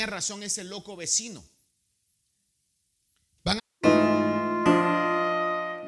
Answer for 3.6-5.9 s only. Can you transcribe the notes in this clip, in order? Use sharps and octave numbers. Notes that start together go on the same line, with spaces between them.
G#2 E3 A3 D#4 F4
F3 D4 D#5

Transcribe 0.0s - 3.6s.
razón ese loco vecino. Van